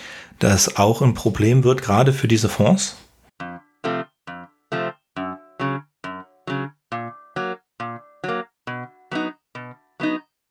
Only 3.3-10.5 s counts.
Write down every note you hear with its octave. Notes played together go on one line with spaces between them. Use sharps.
F2
C3 F3 A3 C4
F2
C3 F3 A3 C4
F#2
C#3 F#3
F#2
C#3 F#3
A#2
F#3 A#3
A#2
F#3 A#3
B2
F#3 B3 D#4
B2
F#3 B3 D#4